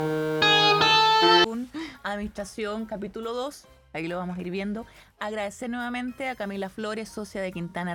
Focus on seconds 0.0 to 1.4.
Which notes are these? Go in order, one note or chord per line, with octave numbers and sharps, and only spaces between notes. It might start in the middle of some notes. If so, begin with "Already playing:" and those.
Already playing: D#3
G#4
A4
F3